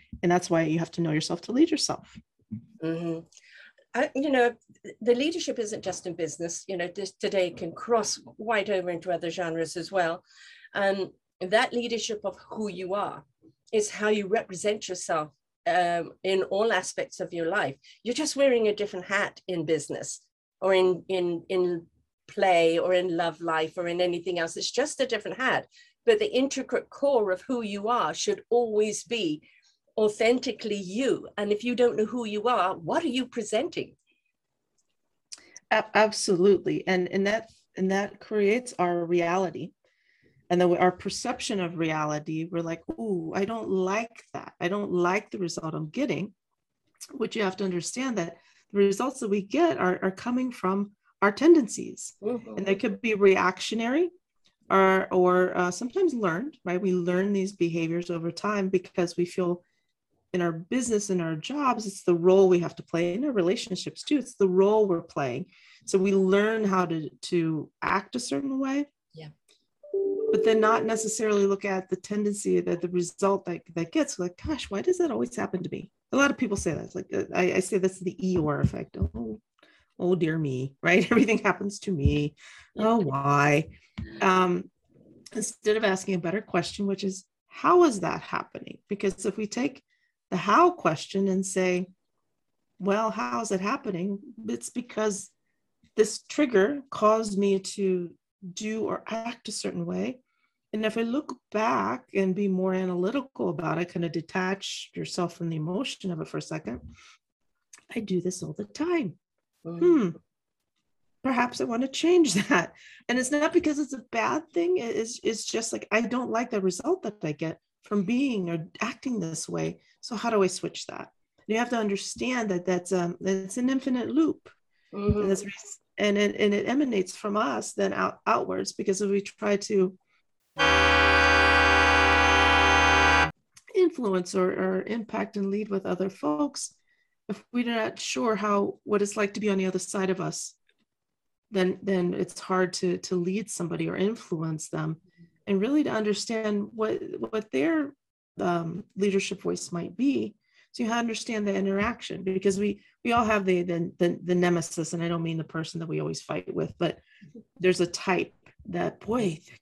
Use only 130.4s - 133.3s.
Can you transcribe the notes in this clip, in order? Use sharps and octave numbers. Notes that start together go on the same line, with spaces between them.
D#2 C#4 G4 B4 G6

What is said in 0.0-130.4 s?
And that's why you have to know yourself to lead yourself. Mm-hmm. I, you know, the leadership isn't just in business. You know, this today can cross right over into other genres as well. And that leadership of who you are is how you represent yourself um, in all aspects of your life. You're just wearing a different hat in business or in in in play or in love life or in anything else. It's just a different hat. But the intricate core of who you are should always be authentically you. And if you don't know who you are, what are you presenting? Absolutely. And and that and that creates our reality and then our perception of reality we're like oh i don't like that i don't like the result i'm getting which you have to understand that the results that we get are, are coming from our tendencies mm-hmm. and they could be reactionary or or uh, sometimes learned right we learn these behaviors over time because we feel in our business in our jobs it's the role we have to play in our relationships too it's the role we're playing. So we learn how to to act a certain way. Yeah. But then not necessarily look at the tendency that the result that, that gets like gosh why does that always happen to me? A lot of people say that it's like uh, I, I say that's the eeyore effect. Oh oh dear me right? Everything happens to me. Oh why? Um, instead of asking a better question which is how is that happening? Because if we take the how question and say well how is it happening it's because this trigger caused me to do or act a certain way and if I look back and be more analytical about it, kind of detach yourself from the emotion of it for a second, I do this all the time. Mm. Hmm. Perhaps I want to change that. And it's not because it's a bad thing. It's, it's just like I don't like the result that I get from being or acting this way. So how do I switch that? You have to understand that that's um it's an infinite loop. Mm-hmm. And, and it and it emanates from us then out outwards because if we try to